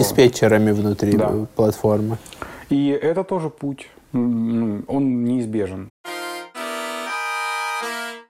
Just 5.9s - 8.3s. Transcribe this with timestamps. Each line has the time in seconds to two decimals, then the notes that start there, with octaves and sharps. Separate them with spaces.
6.05 F3 D#4 F4 A#4 G5 C6
6.55 B3 D4 E4 G4 A#4
7.06 A#4 D#5 G5 G#5 A#5 B5
7.81 A#3 E4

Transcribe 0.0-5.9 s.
диспетчерами внутри да. платформы. И это тоже путь. Он неизбежен.